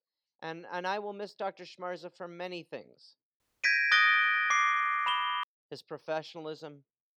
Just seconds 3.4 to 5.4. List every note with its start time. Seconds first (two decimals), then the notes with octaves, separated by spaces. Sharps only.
3.64 G6 G#6 A#6 B6 D7 D#7
3.92 D#6 F#6 A6 A#6 D7 G7
4.50 D6 C7
5.06 B5 E7 G7